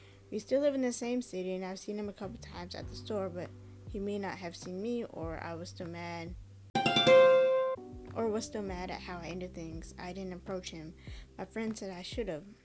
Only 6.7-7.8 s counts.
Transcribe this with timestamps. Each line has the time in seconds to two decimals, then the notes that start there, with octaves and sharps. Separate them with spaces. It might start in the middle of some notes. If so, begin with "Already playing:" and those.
6.75 G5
6.86 F5
6.96 D6
7.07 C5